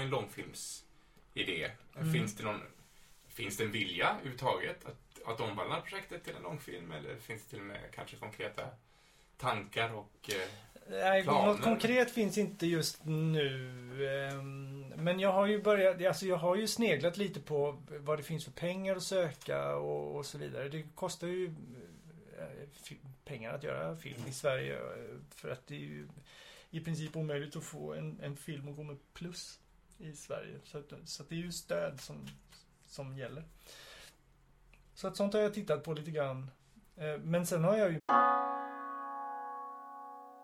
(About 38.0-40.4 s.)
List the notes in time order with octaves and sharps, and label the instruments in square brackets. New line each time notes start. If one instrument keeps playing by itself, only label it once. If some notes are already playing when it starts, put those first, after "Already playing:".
[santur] B3 C#4 F5